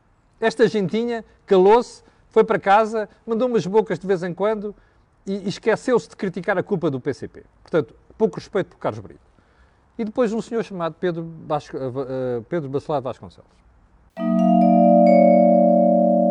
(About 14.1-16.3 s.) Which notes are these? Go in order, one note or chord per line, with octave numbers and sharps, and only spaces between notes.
F#3 A#3 D#4 E5
F5
D5
D5
C#5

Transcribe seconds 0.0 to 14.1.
Esta gentinha calou-se, foi para casa, mandou umas bocas de vez em quando e esqueceu-se de criticar a culpa do PCP. Portanto, pouco respeito por Carlos Brito. E depois um senhor chamado Pedro, Basco, uh, Pedro Bacelar Vasconcelos,